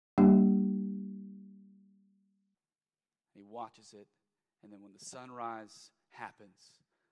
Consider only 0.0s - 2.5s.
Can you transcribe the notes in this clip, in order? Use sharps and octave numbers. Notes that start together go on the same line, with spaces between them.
G3 A#3 D4 G4